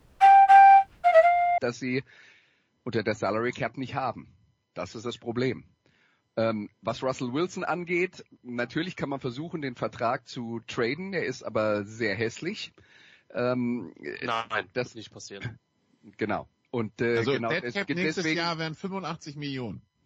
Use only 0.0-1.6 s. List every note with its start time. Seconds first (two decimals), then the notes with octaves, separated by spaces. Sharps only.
0.21 G5
0.48 G5
1.04 F5
1.13 E5
1.22 F5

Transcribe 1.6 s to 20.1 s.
das sie unter der Salary Cap nicht haben. Das ist das Problem. Ähm, was Russell Wilson angeht, natürlich kann man versuchen, den Vertrag zu traden. Er ist aber sehr hässlich. Ähm, Nein, das ist nicht passiert. Genau. Und äh, also genau Dead Cap nächstes deswegen, Jahr wären 85 Millionen.